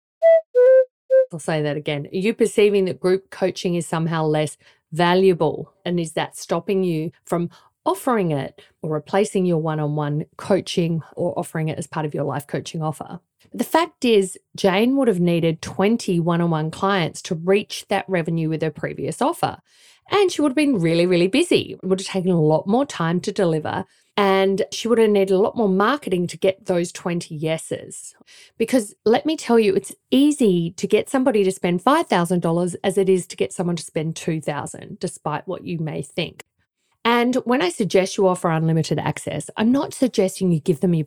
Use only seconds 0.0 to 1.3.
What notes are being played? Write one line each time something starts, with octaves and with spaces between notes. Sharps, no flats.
E5
B4
C5
C5